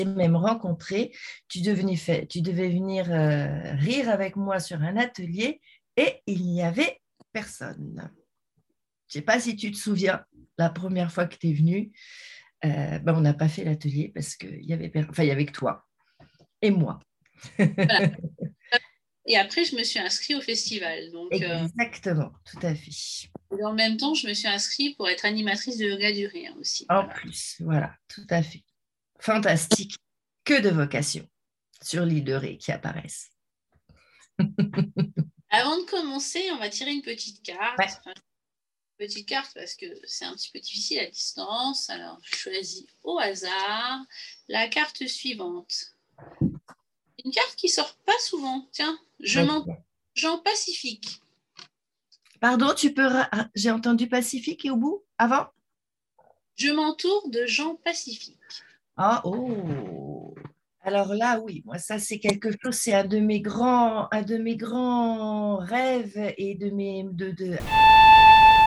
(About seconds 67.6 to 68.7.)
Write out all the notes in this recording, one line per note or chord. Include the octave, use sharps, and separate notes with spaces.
A5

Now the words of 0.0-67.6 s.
même rencontrés. Tu, tu devais venir euh, rire avec moi sur un atelier et il n'y avait personne. Je ne sais pas si tu te souviens, la première fois que tu es venu, euh, ben, on n'a pas fait l'atelier parce qu'il y avait, enfin, il y avait que toi et moi. Et après, je me suis inscrite au festival. Donc, euh, Exactement, tout à fait. Et en même temps, je me suis inscrite pour être animatrice de yoga du rire aussi. En plus, voilà, tout à fait. Fantastique. Que de vocations sur l'île de Ré qui apparaissent. Avant de commencer, on va tirer une petite carte. une petite carte parce que c'est un petit peu difficile à distance. Alors, je choisis au hasard la carte suivante. Une carte qui sort pas souvent. Tiens, je m'entends Jean Pacifique. Pardon, tu peux. J'ai entendu Pacifique et au bout Avant? Je m'entoure de Jean Pacifique. Ah, oh Alors là, oui, moi, ça, c'est quelque chose, c'est un de mes grands, un de mes grands rêves et de mes, de,